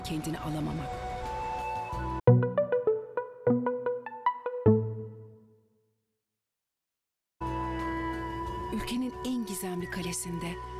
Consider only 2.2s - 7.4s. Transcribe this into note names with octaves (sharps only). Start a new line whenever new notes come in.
B2 F#3 B3 B4
B4
D5
B4
A4
B4
B2 B3 B4
B4
B4
A5
B5
B4
A2 A3 A4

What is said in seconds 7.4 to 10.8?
Ülkenin en gizemli kalesinde